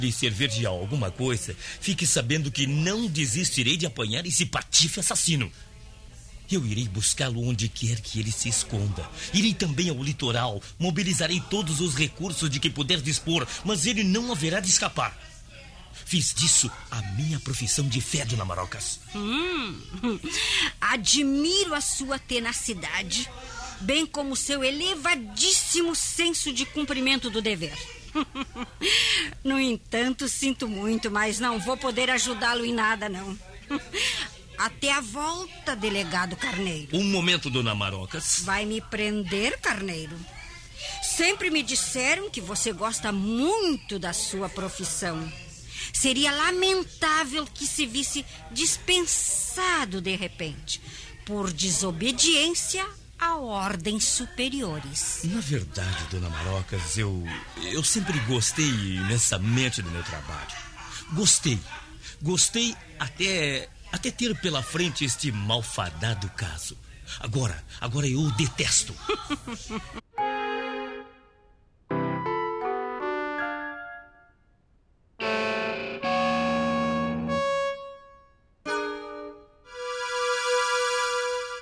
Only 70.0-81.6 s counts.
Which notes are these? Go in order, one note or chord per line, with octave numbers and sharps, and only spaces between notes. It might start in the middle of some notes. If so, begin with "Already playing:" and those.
C4 G#4 A#4 G#5
G2 C3 E3 B5
F4 A4
B3 G4 F#5
D4 F#4
F5 F6 G#6
A3 G4 C5 C#5
E2 A#3 C#5 F#5
C#5
D4 G#4 A#4
B4 D6 F6 G#6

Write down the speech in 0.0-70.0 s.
lhe servir de alguma coisa, fique sabendo que não desistirei de apanhar esse patife assassino. Eu irei buscá-lo onde quer que ele se esconda. Irei também ao litoral. Mobilizarei todos os recursos de que puder dispor, mas ele não haverá de escapar. Fiz disso a minha profissão de fé, dona Marocas. Hum, admiro a sua tenacidade, bem como seu elevadíssimo senso de cumprimento do dever. No entanto, sinto muito, mas não vou poder ajudá-lo em nada, não. Até a volta, delegado Carneiro. Um momento, dona Marocas. Vai me prender, Carneiro? Sempre me disseram que você gosta muito da sua profissão. Seria lamentável que se visse dispensado de repente por desobediência a ordens superiores. Na verdade, dona Marocas, eu eu sempre gostei imensamente do meu trabalho. Gostei. Gostei até até ter pela frente este malfadado caso. Agora, agora eu o detesto.